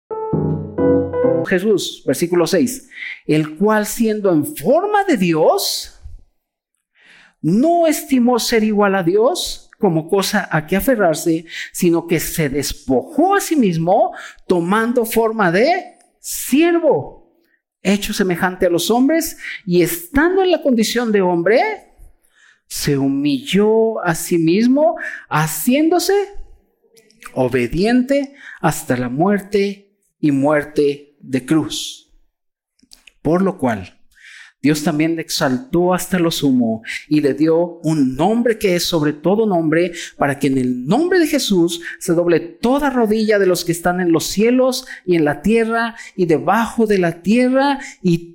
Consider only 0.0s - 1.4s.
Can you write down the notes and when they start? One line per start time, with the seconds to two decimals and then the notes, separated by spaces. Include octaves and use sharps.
0.11 A4
0.33 F#2 D#3 G#3
0.78 F#2 C#3 E3 B4
1.13 B4
1.22 C3 E3 C5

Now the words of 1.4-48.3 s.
Jesús? Versículo 6. El cual siendo en forma de Dios, no estimó ser igual a Dios como cosa a que aferrarse, sino que se despojó a sí mismo tomando forma de siervo, hecho semejante a los hombres, y estando en la condición de hombre, se humilló a sí mismo, haciéndose obediente hasta la muerte y muerte de cruz. Por lo cual, Dios también le exaltó hasta lo sumo y le dio un nombre que es sobre todo nombre, para que en el nombre de Jesús se doble toda rodilla de los que están en los cielos y en la tierra y debajo de la tierra y